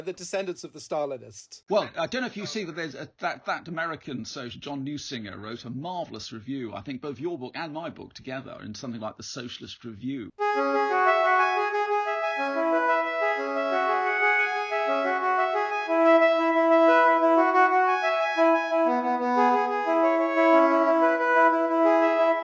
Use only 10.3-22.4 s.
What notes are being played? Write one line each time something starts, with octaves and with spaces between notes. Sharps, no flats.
G#4
C#4
G#4
F#4
E5
F#4
G#5
G#4
G#4
G#4
E5
G#5
C#4
E4
B4
E5
E5
G#4
C#4
E5
F#4
G#4
F#5
G#4
G#5
G#4
E5
C#4
F#4
F#4
E5
G#4
G#5
E4
E5
E5
E4
E4
E5
B4
E4
E4
F#4
F#4
F#4
G#5
E5
G#5
E4
G#5
E4
B3
B3
B3
G#4
G#4
G#4
E4
C#5
C#5
E4
C#4
E4
E4
B4
B4
E4
E4
E4
G#4
E5
E4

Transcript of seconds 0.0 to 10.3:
The descendants of the Stalinists. Well, I don't know if you see that there's a, that that American social John Newsinger wrote a marvelous review. I think both your book and my book together in something like the Socialist Review,